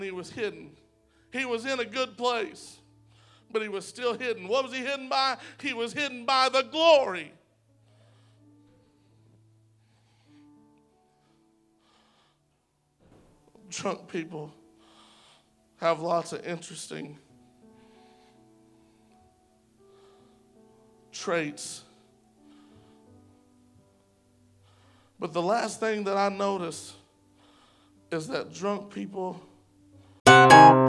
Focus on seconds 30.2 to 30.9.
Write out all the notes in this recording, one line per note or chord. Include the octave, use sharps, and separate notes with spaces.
C3 F#5
D#3 G#5